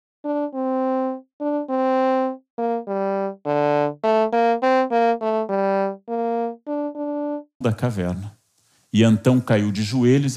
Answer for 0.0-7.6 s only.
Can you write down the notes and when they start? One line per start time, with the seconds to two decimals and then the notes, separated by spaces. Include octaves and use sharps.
0.25 D4
0.54 C4
1.41 D4
1.70 C4
2.58 A#3
2.87 G3
3.46 D3
4.03 A3
4.33 A#3
4.63 C4
4.91 A#3
5.21 A3
5.49 G3
6.08 A#3
6.67 D4
6.95 D4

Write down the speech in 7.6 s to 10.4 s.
da caverna. E Antão caiu de joelhos